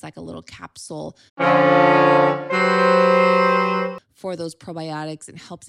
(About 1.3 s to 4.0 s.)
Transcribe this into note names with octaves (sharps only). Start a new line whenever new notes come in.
D3 F3 C#4
F#3 G4 B4 C5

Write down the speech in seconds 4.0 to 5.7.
for those probiotics and helps